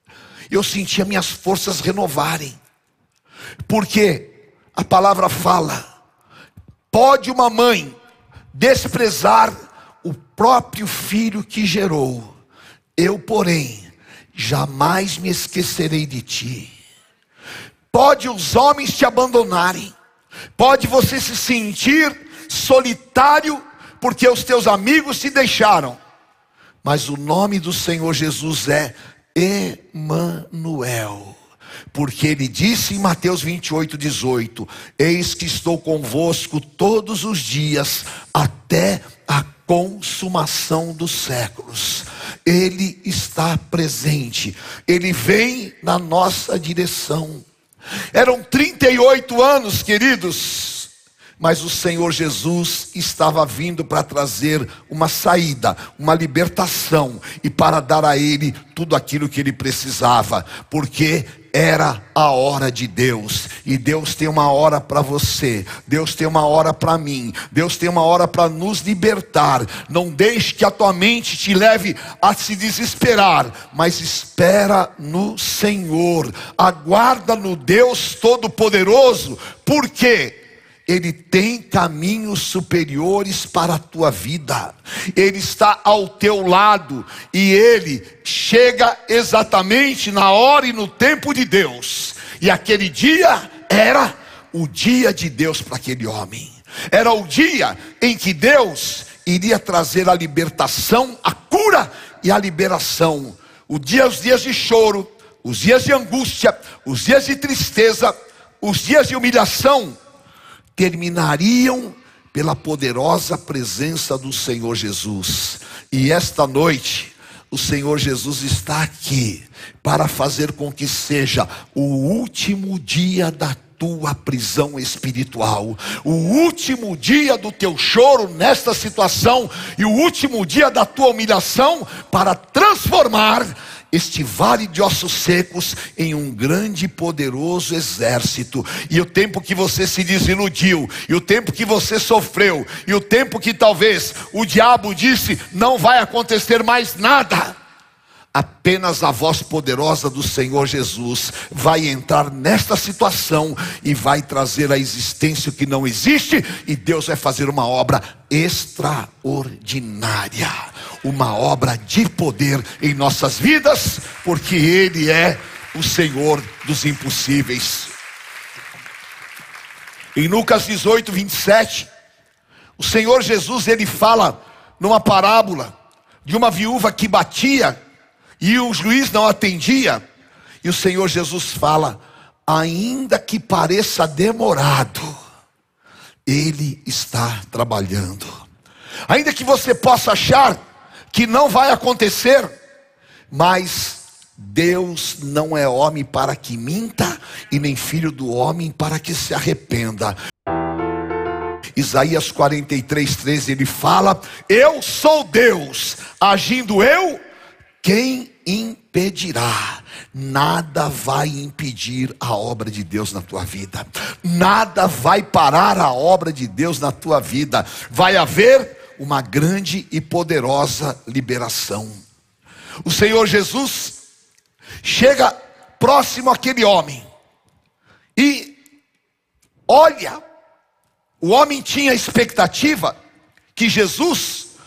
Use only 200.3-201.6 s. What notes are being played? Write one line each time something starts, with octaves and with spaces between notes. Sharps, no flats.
E2 E3 E4 G4
F4 A4
F4 A4
F4 A4
F4 A4